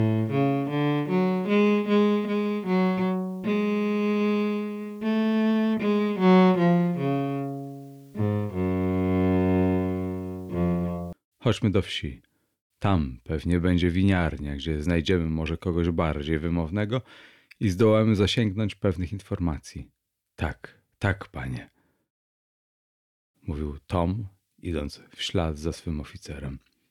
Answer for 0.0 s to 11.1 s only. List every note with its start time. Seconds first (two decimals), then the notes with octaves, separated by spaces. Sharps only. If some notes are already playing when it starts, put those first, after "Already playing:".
Already playing: A2
0.31 C#3
0.70 D3
1.09 F#3
1.49 G#3
1.89 G#3
2.27 G#3
2.66 F#3
3.45 G#3
5.02 A3
5.80 G#3
6.19 F#3
6.58 F3
6.98 C#3
8.16 G#2
8.54 F#2
10.51 F2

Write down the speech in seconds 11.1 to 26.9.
Chodźmy do wsi. Tam pewnie będzie winiarnia, gdzie znajdziemy może kogoś bardziej wymownego i zdołamy zasięgnąć pewnych informacji. Tak, tak, panie. Mówił Tom, idąc w ślad za swym oficerem.